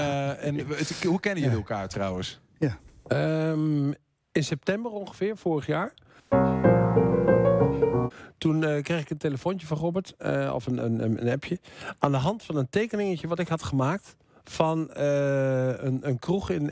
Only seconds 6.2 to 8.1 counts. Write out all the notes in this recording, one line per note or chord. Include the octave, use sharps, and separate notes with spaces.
C2 C#5
A#2 F3 C5
C2 A#4
B4
A#2 F3 C5
C#5
C#2 A#4
A#4
B2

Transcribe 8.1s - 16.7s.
Toen uh, kreeg ik een telefoontje van Robert, uh, of een, een, een, appje. Aan de hand van een tekeningetje wat ik had gemaakt van een, een kroeg in